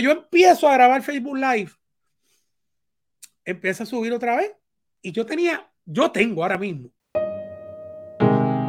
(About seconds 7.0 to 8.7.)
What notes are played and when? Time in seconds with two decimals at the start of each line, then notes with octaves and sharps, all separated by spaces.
7.15 D#5
8.20 C3 D#3 G#3